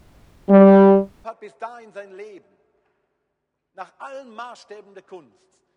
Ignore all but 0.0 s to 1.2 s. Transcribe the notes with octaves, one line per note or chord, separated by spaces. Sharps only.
G3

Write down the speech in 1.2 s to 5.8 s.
hat bis dahin sein Leben nach allen Maßstäben der Kunst